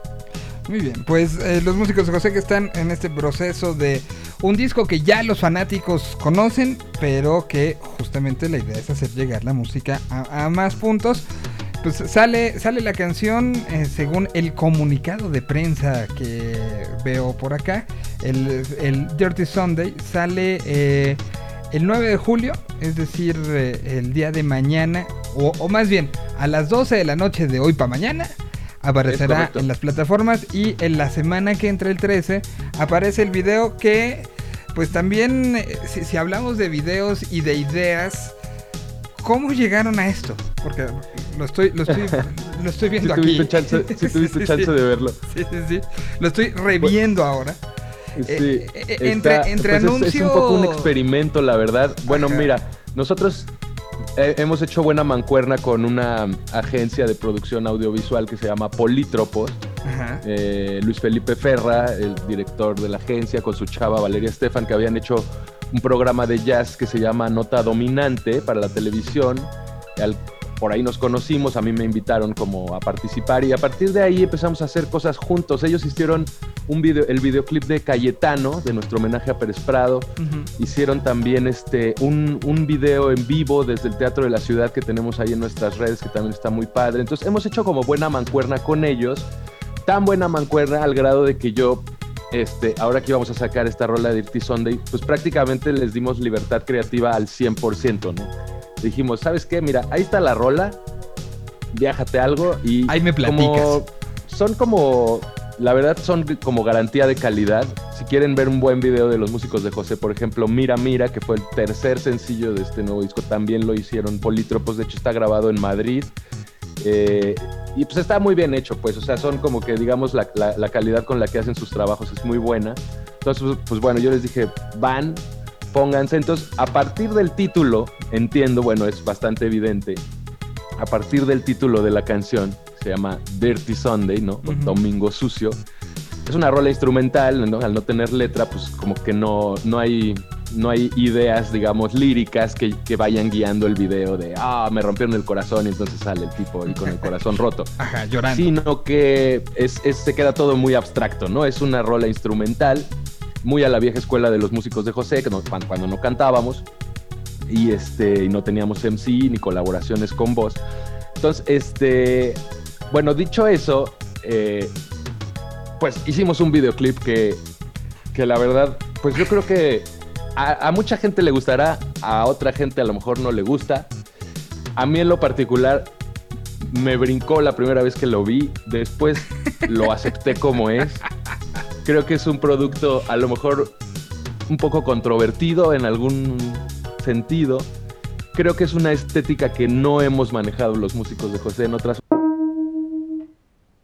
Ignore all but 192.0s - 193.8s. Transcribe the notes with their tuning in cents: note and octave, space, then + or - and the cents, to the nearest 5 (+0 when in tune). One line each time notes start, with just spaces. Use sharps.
D#4 +30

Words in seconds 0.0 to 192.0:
Muy bien, pues eh, los músicos de José que están en este proceso de un disco que ya los fanáticos conocen, pero que justamente la idea es hacer llegar la música a más puntos. Pues sale, sale la canción eh, según el comunicado de prensa que veo por acá. El, el Dirty Sunday sale eh, el 9 de julio, es decir, eh, el día de mañana, o, o más bien a las 12 de la noche de hoy para mañana. Aparecerá en las plataformas y en la semana que entra el 13 aparece el video que, pues también, eh, si, si hablamos de videos y de ideas, ¿cómo llegaron a esto? Porque lo estoy, lo estoy, lo estoy viendo aquí. chance, sí tuviste Sí, chance de verlo. Sí, sí, sí. Lo estoy reviendo ahora. Sí, Eh, eh, entre- entre pues es- es, anuncio- un poco un experimento, la verdad. Bueno, Ajá. mira, nosotros eh, hemos hecho buena mancuerna con una agencia de producción audiovisual que se llama Polítropos. Ajá. Eh, Luis Felipe Ferra, el director de la agencia, con su chava Valeria Estefan, que habían hecho un programa de jazz que se llama Nota Dominante para la televisión. Al- por ahí nos conocimos, a mí me invitaron como a participar y a partir de ahí empezamos a hacer cosas juntos. Ellos hicieron un video, el videoclip de Cayetano, de nuestro homenaje a Pérez Prado. Hicieron también este, un, un video en vivo desde el Teatro de la Ciudad que tenemos ahí en nuestras redes, que también está muy padre. Entonces hemos hecho como buena mancuerna con ellos, tan buena mancuerna al grado de que yo, este, ahora que íbamos a sacar esta rola de Dirty Sunday, pues prácticamente les dimos libertad creativa al 100%, ¿no? dijimos, ¿sabes qué? Mira, ahí está la rola, viájate algo y... Ahí me como- platicas. son como, la verdad son como garantía de calidad. Si quieren ver un buen video de los músicos de José, por ejemplo, Mira Mira, que fue el tercer sencillo de este nuevo disco, también lo hicieron Polítropos, de hecho está grabado en Madrid. Eh, y pues está muy bien hecho, pues, o sea, son como que, digamos, la, la- la calidad con la que hacen sus trabajos es muy buena. Entonces, pues, pues bueno, yo les dije, van, pónganse. Entonces, a partir del título, entiendo, bueno, es bastante evidente, a partir del título de la canción, se llama Dirty Sunday, ¿no? Domingo Sucio. Es una rola instrumental, ¿no? Al no tener letra, pues como que no, no hay no hay ideas, digamos, líricas que, que vayan guiando el video de, ah, me rompieron el corazón y entonces sale el tipo ahí con el corazón roto Ajá, llorando. sino que es, es- se queda todo muy abstracto, ¿no? Es una rola instrumental, muy a la vieja escuela de los músicos de José, que no- cuando, cuando no cantábamos y, este, y no teníamos MC ni colaboraciones con voz. Entonces, este, bueno, dicho eso, eh, pues hicimos un videoclip que, que la verdad, pues yo creo que a, a mucha gente le gustará, a otra gente a lo mejor no le gusta. A mí en lo particular me brincó la primera vez que lo vi, después lo acepté como es. Creo que es un producto a lo mejor un poco controvertido en algún sentido. Creo que es una estética que no hemos manejado los músicos de José en otras